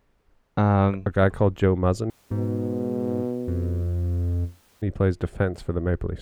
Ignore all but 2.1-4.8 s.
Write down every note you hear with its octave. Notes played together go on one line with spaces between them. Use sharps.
G#2 B2
F2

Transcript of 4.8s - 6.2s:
He plays defense for the Maple Leafs.